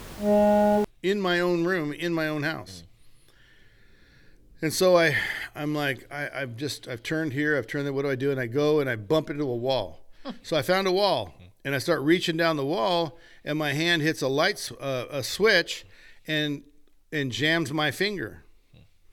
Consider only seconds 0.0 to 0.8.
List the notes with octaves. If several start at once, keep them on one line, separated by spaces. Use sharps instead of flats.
G#3